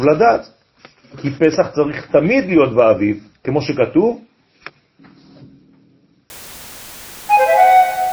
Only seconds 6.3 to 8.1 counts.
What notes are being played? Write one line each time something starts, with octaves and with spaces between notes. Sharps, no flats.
G#5
C5
E5
F#5